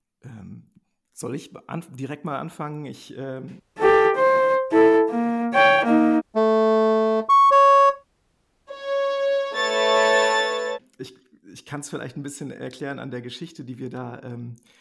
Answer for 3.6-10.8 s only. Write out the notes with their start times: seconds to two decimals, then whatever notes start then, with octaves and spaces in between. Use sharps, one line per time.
3.79 G4 A4
4.16 C5
4.72 E4 A4
5.10 A#3
5.53 C#5 G5
5.84 A#3 D#4
6.35 A3
7.29 C#6
7.51 C#5
8.70 C#5
9.54 A3 B4 C#5 A5 A6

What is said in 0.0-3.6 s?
Ähm, soll ich direkt mal anfangen? Ich, äh,